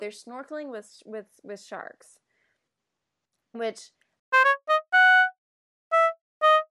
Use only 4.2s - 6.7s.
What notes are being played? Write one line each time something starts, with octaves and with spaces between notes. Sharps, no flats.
C5
C#5
D#5
F#5
E5
D#5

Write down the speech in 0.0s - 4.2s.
They're snorkeling with with with sharks, which